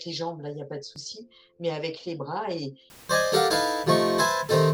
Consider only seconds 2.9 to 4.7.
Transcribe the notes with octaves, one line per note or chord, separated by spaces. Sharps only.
C5 D5 D#5 G#5
D4 G4 A4 A#4 F5 F#5
D#4 E4 A4 B4 E5 F5
C3 F3 A3 D#4 C#6
B4 C5 E5 G#5 A5
C3 D#3 C4 D#4 A4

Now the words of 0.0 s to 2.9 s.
les jambes, là, il n'y a pas de souci. Mais avec les bras et,